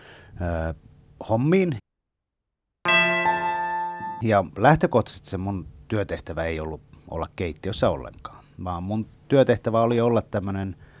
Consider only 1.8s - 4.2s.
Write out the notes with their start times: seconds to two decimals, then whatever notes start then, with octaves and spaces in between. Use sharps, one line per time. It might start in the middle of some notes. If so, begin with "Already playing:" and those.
2.85 F3 E5
3.25 A5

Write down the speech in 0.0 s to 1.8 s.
öö, hommiin.